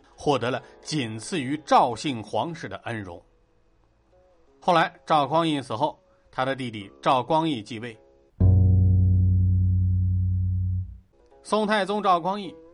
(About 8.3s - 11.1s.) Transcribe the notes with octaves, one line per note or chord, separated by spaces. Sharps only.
A#1 F#2